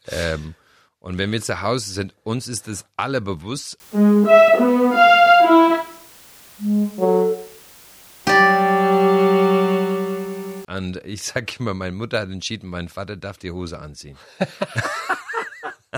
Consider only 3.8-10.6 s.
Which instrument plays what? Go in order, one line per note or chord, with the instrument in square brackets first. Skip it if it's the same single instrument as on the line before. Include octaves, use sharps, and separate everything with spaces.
[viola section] G#3
E5
B3
F5
E4
[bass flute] G#3
[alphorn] F#3 [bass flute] A4
[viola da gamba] F#3 G3 [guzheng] G4 D5